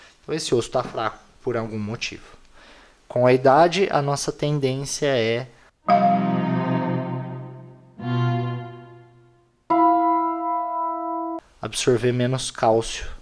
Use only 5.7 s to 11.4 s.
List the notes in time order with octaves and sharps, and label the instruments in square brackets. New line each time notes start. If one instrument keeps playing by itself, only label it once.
[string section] C3 F3 D#4 [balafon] G3 F5
[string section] B2 F4
[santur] E4 F5 B5